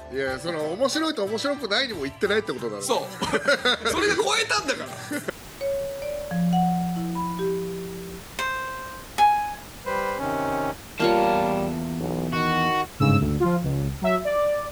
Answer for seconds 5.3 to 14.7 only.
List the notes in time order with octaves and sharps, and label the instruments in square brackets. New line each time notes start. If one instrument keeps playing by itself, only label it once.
[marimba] C#5
D5
F3
F#5
E4
B5
G4
[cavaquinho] C5
G#5
[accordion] G3 B4 C5
C3 D#3 C#4
[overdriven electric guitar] E2 A5 [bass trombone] G3 [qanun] A#3 F4 C#5
[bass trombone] B1
[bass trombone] D#3 [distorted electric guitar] F#4
[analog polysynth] G1 G#2 C#3 E6
D2
F3 F4
C#2
F#3 E5
D5